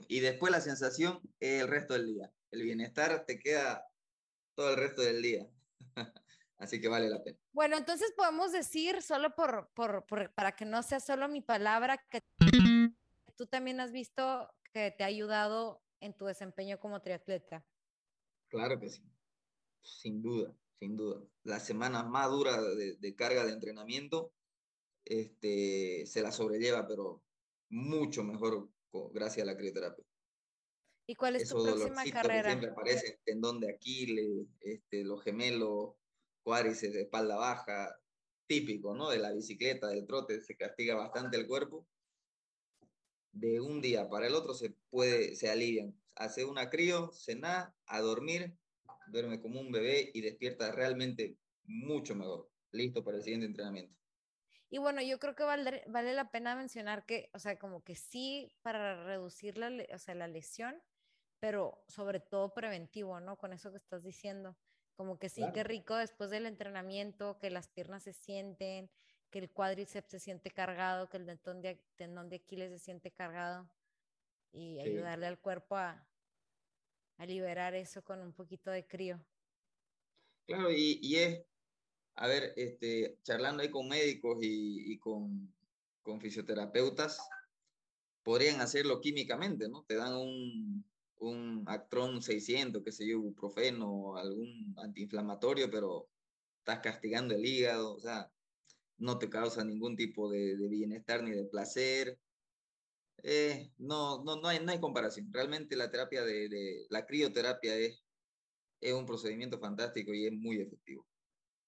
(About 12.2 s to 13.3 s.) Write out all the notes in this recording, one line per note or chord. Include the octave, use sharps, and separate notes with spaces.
E3
G3
B3
F#3
A#3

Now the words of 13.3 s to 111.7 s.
tú también has visto que te ha ayudado en tu desempeño como triatleta. Claro que sí, sin duda, sin duda. Las semanas más duras de, carga de entrenamiento este, se la sobrelleva, pero mucho mejor gracias a la crioterapia. ¿Y cuál es tu próxima carrera? Que siempre aparece tendón de Aquiles, este, los gemelos, cuádriceps de espalda baja, típico, ¿no? De la bicicleta, del trote, se castiga bastante el cuerpo. De un día para el otro se puede, se alivian. Hace una crío, cena, a dormir, duerme como un bebé y despierta realmente mucho mejor, listo para el siguiente entrenamiento. Y bueno, yo creo que vale, vale la pena mencionar que, o sea, como que sí, para reducir la, o sea, la lesión, pero sobre todo preventivo, ¿no? Con eso que estás diciendo. Como que sí, qué rico después del entrenamiento, que las piernas se sienten, que el cuádriceps se siente cargado, que el tendón de, tendón de Aquiles se siente cargado y ayudarle al cuerpo a, a, liberar eso con un poquito de crío. Claro, y, y es, a ver, este, charlando ahí con médicos y, y con, con fisioterapeutas, podrían hacerlo químicamente, ¿no? Te dan un, un Actron 600, que sé yo, ibuprofeno, algún antiinflamatorio, pero estás castigando el hígado, o sea, no te causa ningún tipo de, bienestar ni de placer. Eh, no, no, no, hay, no hay comparación. Realmente la terapia de, la crioterapia es, es un procedimiento fantástico y es muy efectivo.